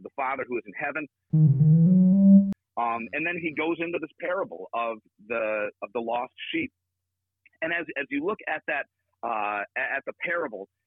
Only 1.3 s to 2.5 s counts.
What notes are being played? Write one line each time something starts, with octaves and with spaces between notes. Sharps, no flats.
D#3
C3
D#3
E3
F#3
G3